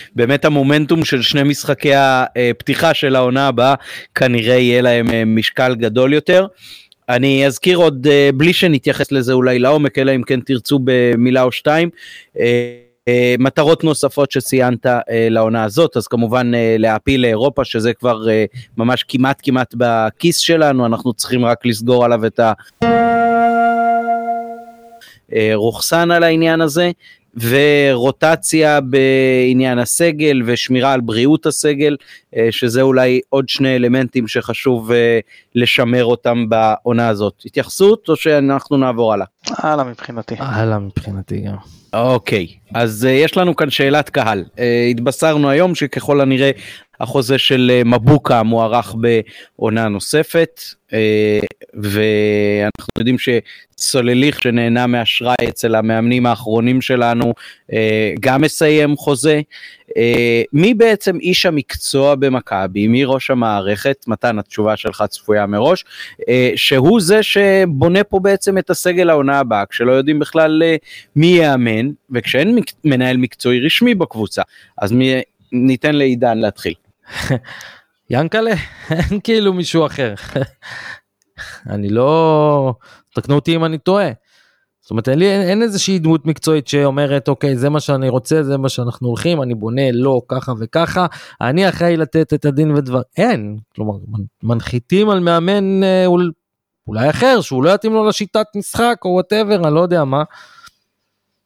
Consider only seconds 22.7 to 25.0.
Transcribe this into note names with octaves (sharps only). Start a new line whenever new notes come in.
A#3 F5